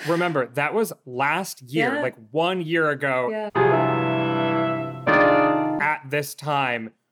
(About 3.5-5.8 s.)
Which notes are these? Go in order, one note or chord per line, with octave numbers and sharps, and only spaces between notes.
C3 F3 F#3 G#4
G2 E3 E5
D#3 D4 F4 G#4 A4 D5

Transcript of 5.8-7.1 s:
at this time.